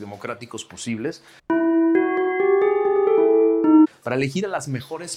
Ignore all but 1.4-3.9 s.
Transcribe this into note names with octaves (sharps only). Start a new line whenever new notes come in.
E4
F#4
F#4
G4
G#4
G4
G#4
A4
E4
D#4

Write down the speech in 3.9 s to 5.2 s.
para elegir a las mejores